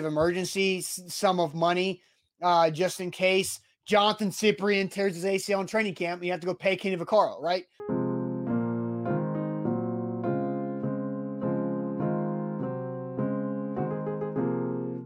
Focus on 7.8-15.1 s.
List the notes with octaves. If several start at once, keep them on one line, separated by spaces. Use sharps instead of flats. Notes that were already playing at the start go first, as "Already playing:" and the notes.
Already playing: G#4
C3 F3 G#3 C4
A#2 F3 A#3
D#3 G#3 C4 F4
D#4
A#2 F#3 C4
C#3 G#3 C4 F4
C#3 G#3 C4
C#3 F3 G#3 C4
D#3 G#3 C4 F4
C3 F#3 C4
C#3 G#3 C4
D#3 G#3 C4 F#4
G#4
G#4
G#4
C3 F3 A#3 G#4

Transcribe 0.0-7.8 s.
of emergency, sum of money, uh, just in case Johnathan Cyprien tears his ACL in training camp. You have to go pay Kenny Vaccaro, right?